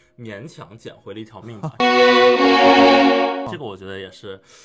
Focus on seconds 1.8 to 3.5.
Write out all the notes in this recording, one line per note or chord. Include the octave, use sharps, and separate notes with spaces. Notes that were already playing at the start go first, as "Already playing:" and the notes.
Already playing: B3 F#4
B4
A#3 C#4 F#4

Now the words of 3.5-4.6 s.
这个我觉得也是